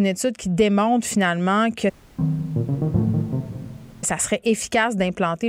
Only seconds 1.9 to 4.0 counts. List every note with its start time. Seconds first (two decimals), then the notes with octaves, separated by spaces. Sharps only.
2.19 D#3 F#3 C4
2.56 A#2
2.69 C#3
2.82 D#3
2.94 A2 F3 F#3 A3
3.14 D#3
3.33 C3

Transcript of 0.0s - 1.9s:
une étude qui démontre finalement que